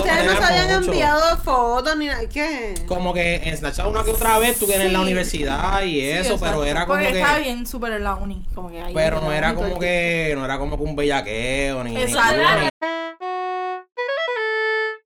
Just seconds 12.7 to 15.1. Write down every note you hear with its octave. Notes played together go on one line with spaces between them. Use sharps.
E4
F#4
B4
C#5
E5
B4
A4